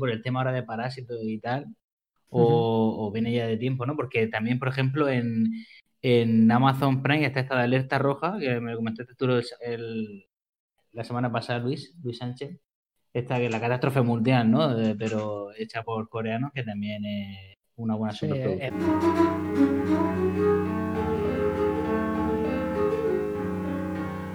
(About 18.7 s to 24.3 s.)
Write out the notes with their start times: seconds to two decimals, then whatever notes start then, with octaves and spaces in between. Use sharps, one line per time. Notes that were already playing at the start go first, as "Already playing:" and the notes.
Already playing: F#2 D#3 G#3
18.79 E4
18.85 F#2 D#4
19.00 E4
19.15 D#3 E4
19.45 G#3
19.55 C#4
19.75 F#2
19.86 D#4
19.95 E4
20.05 F#2
20.14 F#4
20.35 D#3 G#4
20.65 A3
20.95 D#2 A4
21.15 G#4
21.25 C4
21.35 G#4
21.55 D#3 G#4
21.74 A4
21.85 A3
22.14 D#2 A4
22.45 C4
22.75 D#3 G#4
22.90 A4
23.04 G#3 F#4
23.35 F#2
23.65 C#4
23.95 D#3